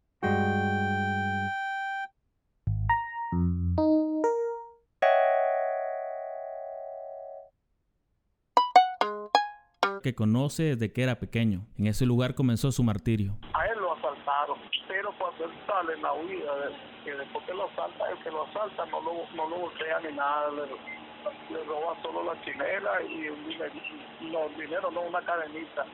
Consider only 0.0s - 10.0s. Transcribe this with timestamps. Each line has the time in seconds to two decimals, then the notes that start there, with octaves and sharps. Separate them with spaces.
0.23 G2 G#3 F#4 G5
2.67 G#1
2.89 A#5
3.32 F2
3.78 D#4
4.24 A#4
5.02 C#5 D#5 E5 F#5 G5
8.57 B5
8.76 F#5
9.01 G#3
9.35 G#5
9.83 G3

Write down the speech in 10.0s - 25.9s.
que conoce desde que era pequeño. En ese lugar comenzó su martirio. A él lo asaltaron, pero cuando él sale en la huida, que después que lo asalta, el que lo asalta no lo, no lo voltea ni nada, le, roba solo la chinela y un dinero, no, dinero no, una cadenita.